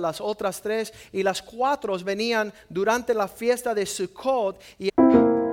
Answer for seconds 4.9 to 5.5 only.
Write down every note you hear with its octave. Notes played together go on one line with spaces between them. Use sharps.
C4 E4
A#3